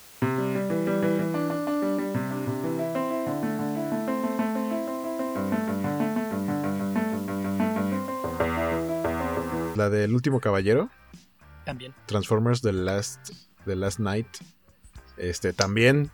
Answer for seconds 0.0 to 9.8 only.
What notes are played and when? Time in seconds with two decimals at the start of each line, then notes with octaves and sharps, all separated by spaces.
0.22 C3
0.38 G3
0.55 G3
0.70 E3
0.87 G3
1.03 E3
1.19 E3
1.34 D4
1.50 D4
1.67 D4
1.82 G3
1.98 G3
2.14 C3
2.31 D4
2.47 C3
2.63 E3
2.79 E4
2.95 C4
3.10 E4
3.26 D3
3.43 A3
3.59 D3
3.76 E4
3.92 A3
4.08 C4
4.23 A3
4.39 A3
4.55 C4
4.71 E4
4.88 C4
5.04 E4
5.19 C4
5.35 G2
5.52 A3
5.67 G2
5.84 D3
6.00 A3
6.16 A3
6.31 G2
6.48 D3
6.64 G2
6.79 G2
6.96 A3
7.12 G2
7.28 G2
7.44 G2
7.60 A3
7.76 G2
7.92 C4
8.08 C4
8.24 E2
8.40 E2
8.57 E4
8.72 E3
8.89 E4
9.04 E2
9.20 C4
9.37 E2
9.52 E3